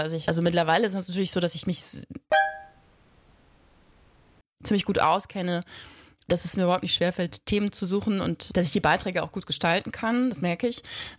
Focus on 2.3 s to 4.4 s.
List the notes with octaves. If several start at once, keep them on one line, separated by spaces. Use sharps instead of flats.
D#5 G5 G6 G#6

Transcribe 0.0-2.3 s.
Also, ich, also mittlerweile ist es natürlich so, dass ich mich